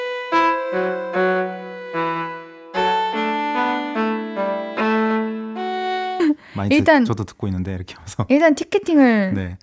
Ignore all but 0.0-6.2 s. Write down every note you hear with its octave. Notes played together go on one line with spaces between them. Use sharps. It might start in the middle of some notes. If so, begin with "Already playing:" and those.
Already playing: B4
E4 C5
F#3
F#3 B4
E3
F#3 A4
A3 D4
B3
A3 E4
G3
A3
F#4